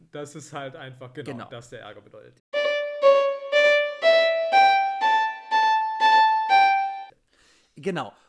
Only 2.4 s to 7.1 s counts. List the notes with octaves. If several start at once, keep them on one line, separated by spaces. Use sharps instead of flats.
D5
C#5
D5
E5
G5
A5
A5
A5
G5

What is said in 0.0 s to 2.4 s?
Das ist halt einfach genau, genau. das der Ärger bedeutet.